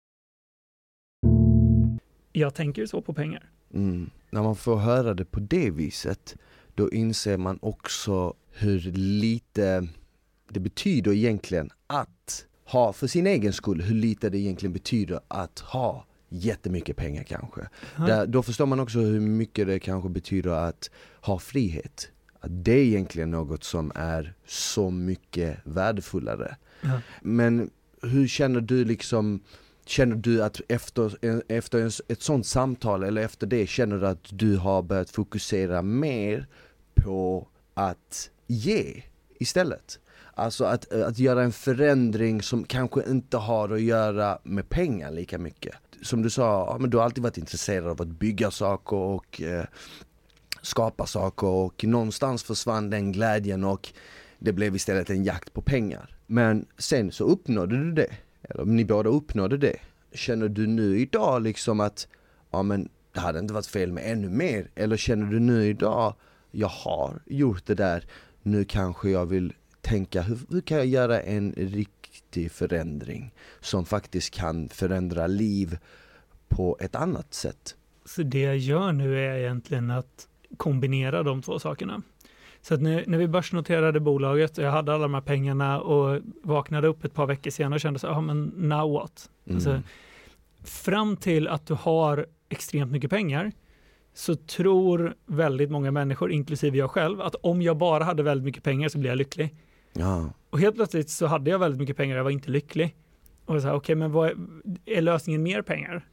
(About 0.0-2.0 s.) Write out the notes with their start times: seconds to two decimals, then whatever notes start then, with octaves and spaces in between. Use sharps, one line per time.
1.23 D#2 A#2 A3